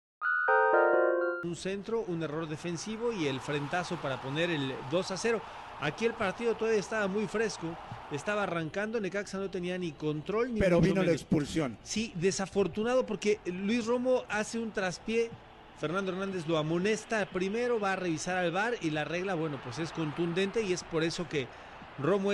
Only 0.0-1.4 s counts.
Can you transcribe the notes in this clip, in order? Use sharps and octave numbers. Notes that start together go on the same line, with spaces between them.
D#6 F6 F#6
A4 C5 G5 A#5 D#6 G6
F4 A#4 D5 D#5 F#5 F6
F4 F#4 C5
F6